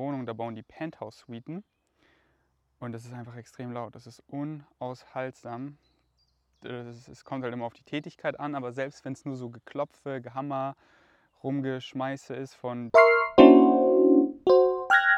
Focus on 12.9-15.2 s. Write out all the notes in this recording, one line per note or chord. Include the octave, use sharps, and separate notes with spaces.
A#4 E5 C6 C#6 F6 C7
A#3 C#4 D4 E4 F#4 C5
F#4 C5
G5 F6 F#6 G#6 A#6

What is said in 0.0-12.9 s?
Wohnung, da bauen die Penthouse-Suiten. Und das ist einfach extrem laut. Das ist unaushaltsam. Es kommt halt immer auf die Tätigkeit an, aber selbst wenn es nur so Geklopfe, Gehammer, Rumgeschmeiße ist von